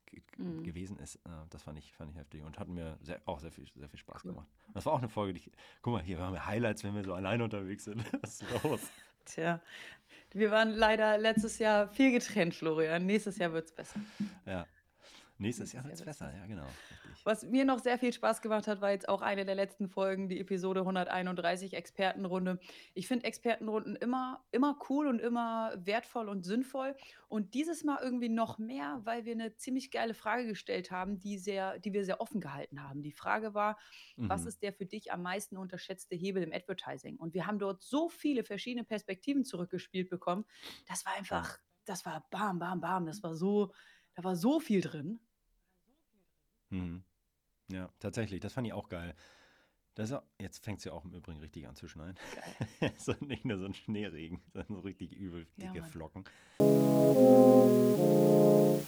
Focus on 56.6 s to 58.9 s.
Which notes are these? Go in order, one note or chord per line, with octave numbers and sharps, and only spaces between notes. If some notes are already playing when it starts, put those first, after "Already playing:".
Already playing: C#3 E3 G#3
B2 G#3 C4
D3 F3 G#3